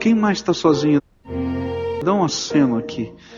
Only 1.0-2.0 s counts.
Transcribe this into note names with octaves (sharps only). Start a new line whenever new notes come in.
F2 C3 F3 A#3 A#4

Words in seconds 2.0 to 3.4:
Dá um aceno aqui.